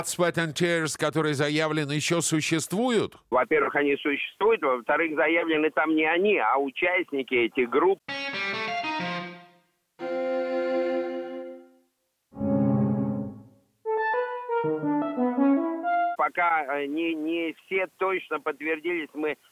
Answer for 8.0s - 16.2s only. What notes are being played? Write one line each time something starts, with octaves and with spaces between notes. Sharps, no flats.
C#4
G3
A3
F5
D#4
F3
C4 F4
G1 A2 C3 G#3 C#4
A4
A5
B4
A#4
D#3
D4
E5
B3
C#4
E4
F5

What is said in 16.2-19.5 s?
Пока э, не, не все точно подтвердились, мы